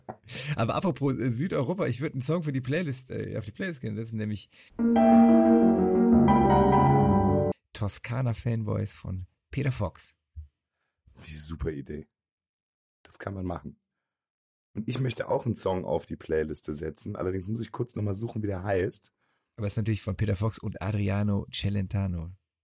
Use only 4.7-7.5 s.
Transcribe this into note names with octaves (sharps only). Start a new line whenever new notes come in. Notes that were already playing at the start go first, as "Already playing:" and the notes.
A#3
A#3 E5 G5
A#3
E4
A#3
F#3
F#3
A#3
C#2
C#2 G5 B5
G3
F#5 A#5
C#3
G5 B5
C#2
G2
F#3
D3